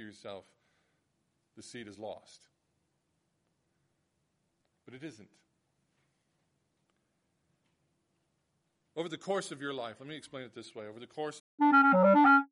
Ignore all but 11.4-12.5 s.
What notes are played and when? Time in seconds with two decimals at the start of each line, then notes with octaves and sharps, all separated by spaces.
11.61 D4
11.72 C#4
11.83 C#4
11.93 F#3
12.04 G3
12.15 D4
12.25 C#4